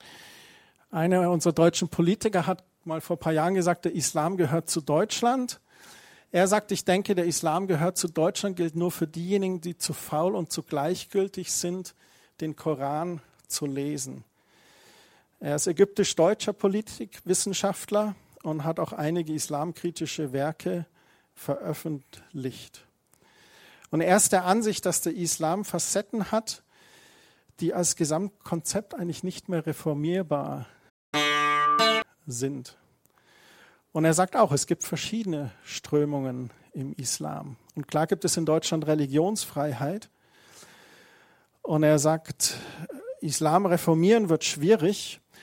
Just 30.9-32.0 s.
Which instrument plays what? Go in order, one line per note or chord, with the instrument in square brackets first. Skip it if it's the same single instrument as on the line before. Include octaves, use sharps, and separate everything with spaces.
[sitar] D3
A3